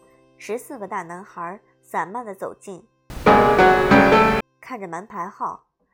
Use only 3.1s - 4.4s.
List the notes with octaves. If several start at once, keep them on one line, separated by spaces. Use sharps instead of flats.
C#2 B2 G3 G#3 A#3 G#4
F#3 F#4
C#2 C#3 F#3 G3 A3 G4
A3 A4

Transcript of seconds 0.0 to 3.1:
十四个大男孩散漫地走进，